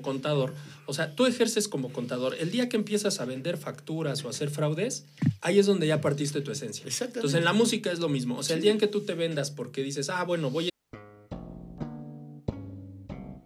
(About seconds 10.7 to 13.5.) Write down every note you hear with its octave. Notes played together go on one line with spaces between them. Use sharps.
G#2
F1 A#1
D3 A#3 B3
G2 C#4
F#1 C2 B2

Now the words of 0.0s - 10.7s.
contador. O sea, tú ejerces como contador. El día que empiezas a vender facturas o a hacer fraudes, ahí es donde ya partiste tu esencia. Exactamente. Entonces, en la música es lo mismo. O sea, el día en que tú te vendas porque dices, ah, bueno, voy a